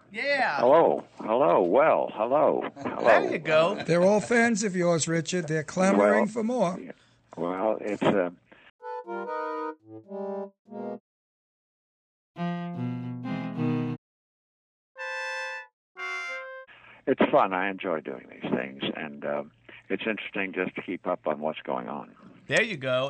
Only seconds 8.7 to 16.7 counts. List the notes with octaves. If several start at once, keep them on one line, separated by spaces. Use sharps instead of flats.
A4 B4
G3 F4 A#4
D#4 A#4 B4
A2
G3 G#3
B2 G#3 A#3
F3
B2
E3 G#3 C4
B2 D#3 B3
B4 C5 A5
C4 F#4 F5
C5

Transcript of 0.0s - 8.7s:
Yeah. Hello, hello, well, hello, hello. There you go. They're all fans of yours, Richard. They're clamoring Well, for more. Well, it's uh,